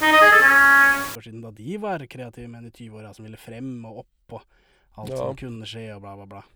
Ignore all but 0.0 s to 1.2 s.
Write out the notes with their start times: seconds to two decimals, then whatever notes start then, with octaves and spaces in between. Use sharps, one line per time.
0.02 D#4
0.12 D#5
0.22 G#4
0.32 A4
0.42 C#4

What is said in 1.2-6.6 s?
år siden, da de var kreative menn i 20-åra som ville frem og opp og alt Ja. som kunne skje, og bla, bla, bla.